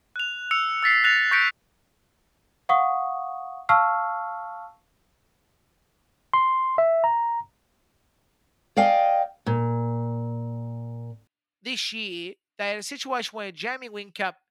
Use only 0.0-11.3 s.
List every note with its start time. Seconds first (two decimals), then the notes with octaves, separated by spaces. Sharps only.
0.16 F#6 F7
0.51 E6 C#7 F7
0.83 E6 A6 B6 C7
1.04 F#6 A6 A#6 F7
1.31 C#6 G6 A#6 B6 C#7 D7
2.69 F5 F#5 C#6 D#6
3.69 F5 A5 C#6 E6 F6 C7
6.34 C6
6.78 E5
7.04 A#5
8.77 D5 D#5 F5 G5 G#5
9.46 A#2